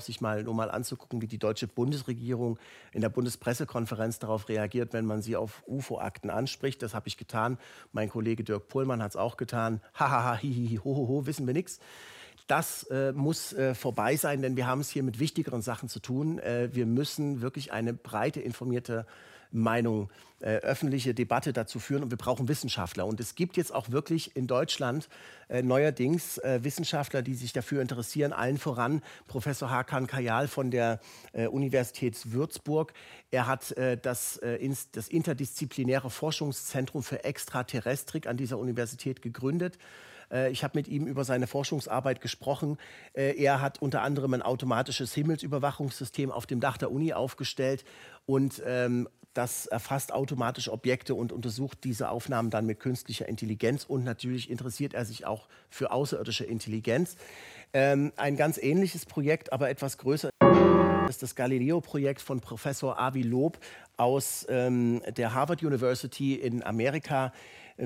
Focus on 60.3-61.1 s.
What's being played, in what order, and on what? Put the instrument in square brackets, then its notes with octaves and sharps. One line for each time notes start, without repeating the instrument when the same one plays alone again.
[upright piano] F2 E3 G3 C#5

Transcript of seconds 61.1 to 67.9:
ist das Galileo-Projekt von Professor Avi Lob aus ähm, der Harvard University in Amerika, äh,